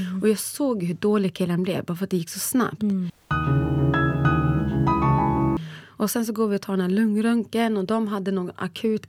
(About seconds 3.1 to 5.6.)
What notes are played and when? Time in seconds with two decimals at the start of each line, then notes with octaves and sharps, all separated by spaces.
3.31 D#2 D#6 F#6
3.47 C#3 E3
3.62 D#2
3.78 C#3 E3
3.94 D#2 E6 G#6
4.09 C#3 E3
4.24 D#2 D#6 F#6
4.40 C#3 E3
4.56 C#2
4.71 C#3 E3
4.86 C#2 B5 D#6
5.02 C#3 E3 A5 C#6
5.18 C#2 G#5 B5
5.33 C#3 E3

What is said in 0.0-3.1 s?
Och jag såg hur dålig killen blev bara för att det gick så snabbt.